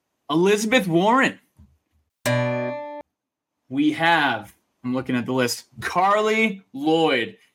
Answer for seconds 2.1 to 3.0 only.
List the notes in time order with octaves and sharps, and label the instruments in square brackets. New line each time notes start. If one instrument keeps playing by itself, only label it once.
[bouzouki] B2 D4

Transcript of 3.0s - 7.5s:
we have, I'm looking at the list, Carli Lloyd,